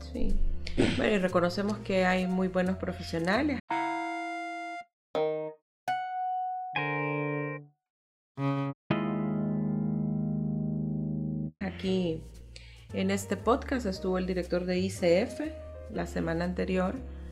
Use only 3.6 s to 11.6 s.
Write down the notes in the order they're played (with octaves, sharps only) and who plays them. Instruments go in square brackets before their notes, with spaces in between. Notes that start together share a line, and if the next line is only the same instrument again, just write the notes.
[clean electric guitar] E4 F#5 A#5 [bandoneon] F5
[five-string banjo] D#3
[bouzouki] F#5
[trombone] D3 [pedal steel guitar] A#4 C5 G#5
[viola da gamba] C#3
[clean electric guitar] D#2 G#3 E4 F4 D#5